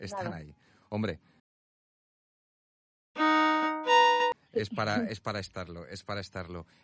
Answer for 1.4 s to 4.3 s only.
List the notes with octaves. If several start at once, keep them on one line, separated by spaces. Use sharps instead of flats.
D#4 F#5
B4 A#5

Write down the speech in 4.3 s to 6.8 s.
es para, es para estarlo, es para estarlo.